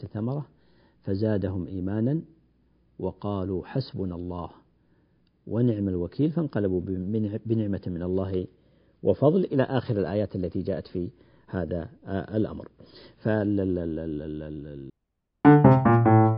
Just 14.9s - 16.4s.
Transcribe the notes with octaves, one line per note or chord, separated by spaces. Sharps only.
D3
C3
A#2
A2